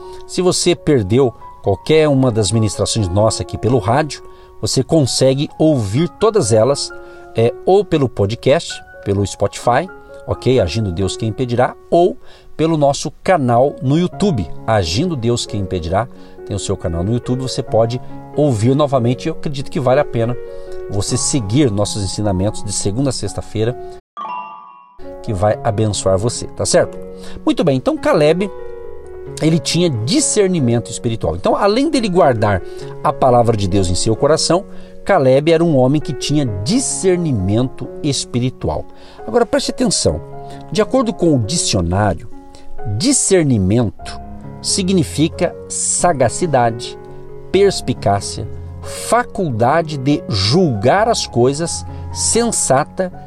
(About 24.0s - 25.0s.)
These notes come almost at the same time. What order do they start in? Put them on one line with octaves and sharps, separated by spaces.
D6 C#6 A5 B5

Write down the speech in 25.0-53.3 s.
que vai abençoar você, tá certo? Muito bem, então Caleb ele tinha discernimento espiritual. Então, além dele guardar a palavra de Deus em seu coração, Caleb era um homem que tinha discernimento espiritual. Agora preste atenção. De acordo com o dicionário, discernimento significa sagacidade, perspicácia, faculdade de julgar as coisas sensata